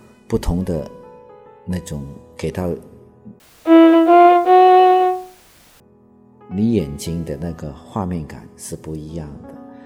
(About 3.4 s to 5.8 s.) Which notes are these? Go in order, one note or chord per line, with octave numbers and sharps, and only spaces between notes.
E4
F4
F#4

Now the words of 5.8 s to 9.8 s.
你眼睛的那个画面感是不一样的，